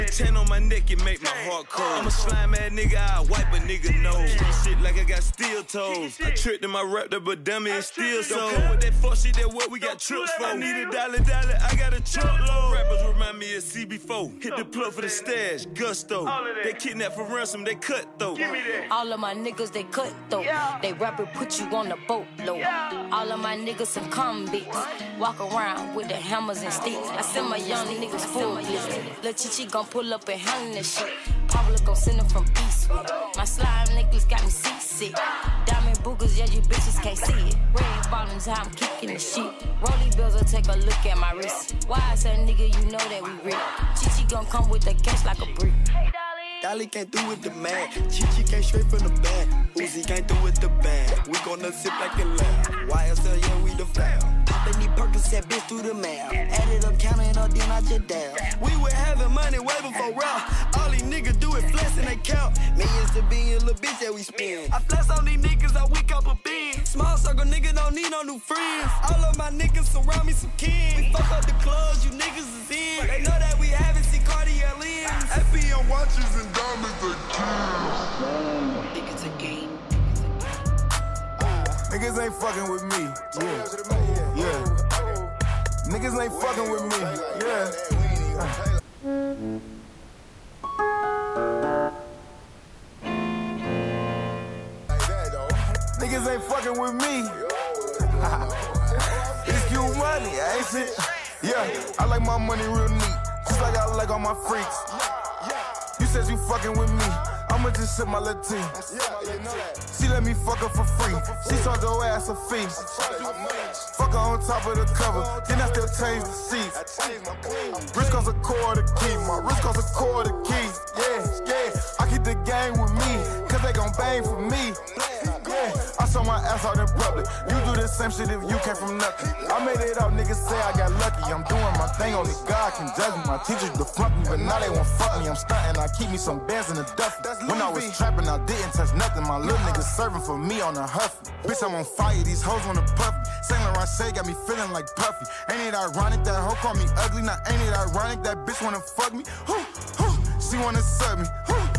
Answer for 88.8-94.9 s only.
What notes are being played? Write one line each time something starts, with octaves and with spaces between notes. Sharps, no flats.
C#4
A2
C#6
G#4
F#5
A#2
D3
E2 A3 F4
F2 A#2 F4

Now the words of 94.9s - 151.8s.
Niggas ain't fucking with me. it's Q money, ain't it? Yeah, I like my money real neat. Just like I like all my freaks. You said you fucking with me. I'ma just sip my Latin. She let me fuck her for free. She charge her ass a fee. Fuck her on top of the cover. Then I still change the seats. Wrist costs a quarter key. My wrist costs a quarter key. Yeah, yeah. I keep the gang with me. Cause they gon' bang for me. Yeah, I saw my ass out in public. You do the same shit if you came from nothing. I made it out, niggas say I got lucky. I'm doing my thing, only God can judge me. My teachers defront me, but now they won't fuck me. I'm stunting, I keep me some bands in the duffel. When I was trapping, I didn't touch nothing. My little niggas serving for me on a huffy. Bitch, I'm on fire, these hoes wanna puff me. Saint Laurent Shea got me feeling like Puffy. Ain't it ironic that hoe call me ugly? Now ain't it ironic that bitch wanna fuck me? Who, who, she wanna serve me. Who,